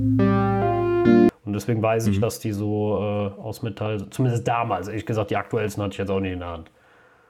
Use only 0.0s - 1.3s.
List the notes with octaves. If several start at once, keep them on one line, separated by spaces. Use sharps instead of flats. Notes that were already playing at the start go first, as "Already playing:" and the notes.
Already playing: A#1 A2 C4
G3
F4
A#2 G3 A#3 D4 F4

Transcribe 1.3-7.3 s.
Und deswegen weiß ich, dass die so äh, aus Metall, zumindest damals, ehrlich gesagt, die aktuellsten hatte ich jetzt auch nicht in der Hand.